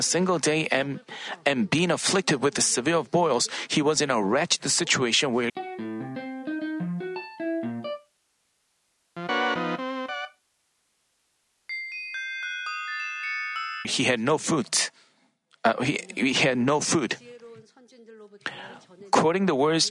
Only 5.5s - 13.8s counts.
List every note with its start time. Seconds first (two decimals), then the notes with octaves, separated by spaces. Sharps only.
5.57 F#4
5.79 A2
6.00 C3
6.16 C4
6.47 D#4
6.62 D#4
6.80 F3
7.00 F#4
7.16 A5
7.40 E4
7.63 A#2
7.84 D5
9.16 F3
9.29 A#3 D4 F#4 B4 C#5 F#5
9.55 F3 B3 D#4
9.78 C4
10.09 D5 F#5
11.69 C7
11.92 D#7
12.14 G6
12.43 F#6
12.66 D#6
12.88 A6
13.00 E7
13.23 C#7
13.56 E6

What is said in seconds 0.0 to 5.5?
single day and, and being afflicted with the severe boils, he was in a wretched situation where